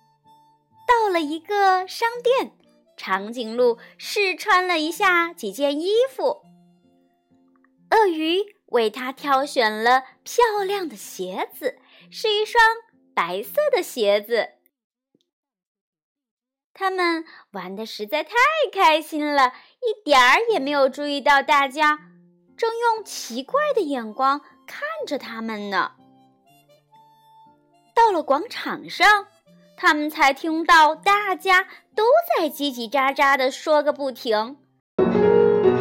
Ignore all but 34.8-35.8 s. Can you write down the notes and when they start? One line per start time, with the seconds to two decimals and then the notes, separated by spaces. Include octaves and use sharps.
34.99 A#1 A#2 F#3 F#4
35.15 G#4
35.22 A#4
35.64 B2 F#4